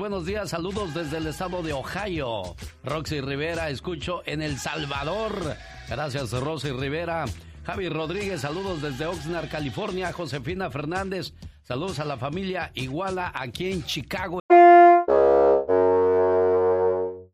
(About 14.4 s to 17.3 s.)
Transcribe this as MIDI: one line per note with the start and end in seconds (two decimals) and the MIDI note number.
14.50 14.98 65
15.08 15.57 37
15.68 17.22 42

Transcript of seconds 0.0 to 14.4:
buenos días. Saludos desde el estado de Ohio. Roxy Rivera, escucho en El Salvador. Gracias, Rosy Rivera. Javi Rodríguez, saludos desde Oxnard, California. Josefina Fernández, saludos a la familia Iguala aquí en Chicago,